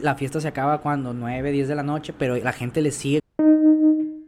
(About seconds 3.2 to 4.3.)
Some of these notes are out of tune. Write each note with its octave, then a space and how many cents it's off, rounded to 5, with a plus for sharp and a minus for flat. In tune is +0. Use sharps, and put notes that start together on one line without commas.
D#4 -10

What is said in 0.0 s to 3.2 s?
La fiesta se acaba cuando 9, 10 de la noche, pero la gente le sigue